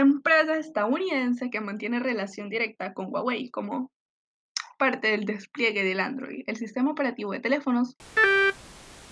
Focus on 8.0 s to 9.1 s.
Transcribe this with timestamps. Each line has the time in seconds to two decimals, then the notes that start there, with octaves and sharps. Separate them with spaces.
8.17 A4
8.24 G4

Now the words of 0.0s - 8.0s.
empresa estadounidense que mantiene relación directa con Huawei como parte del despliegue del Android, el sistema operativo de teléfonos.